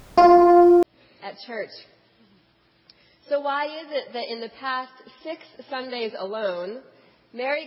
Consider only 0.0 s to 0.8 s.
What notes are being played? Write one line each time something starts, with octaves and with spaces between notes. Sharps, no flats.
F4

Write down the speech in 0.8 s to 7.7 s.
at church. So why is it that in the past six Sundays alone, Mary